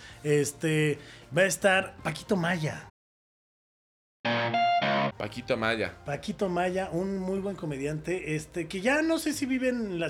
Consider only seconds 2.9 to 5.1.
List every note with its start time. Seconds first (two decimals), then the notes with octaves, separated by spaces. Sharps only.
4.25 A#2
4.54 F5
4.82 C#2